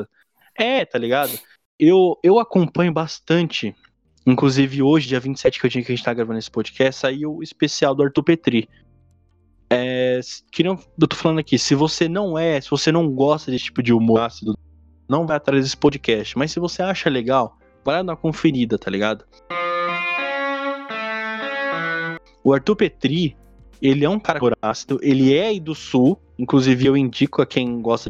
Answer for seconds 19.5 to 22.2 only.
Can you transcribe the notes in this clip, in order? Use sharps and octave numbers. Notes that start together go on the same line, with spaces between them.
F3
F4
C#4
A3
C#4
E3